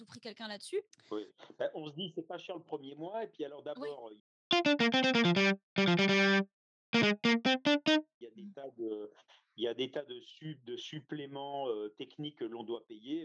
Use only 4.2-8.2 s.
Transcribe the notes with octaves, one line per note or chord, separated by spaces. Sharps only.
F4
D4
A#3
C4
C4
A#3
F3
G3
G3
F3
G3
G3
A#3
G#3
A#3
C4
D4
D#4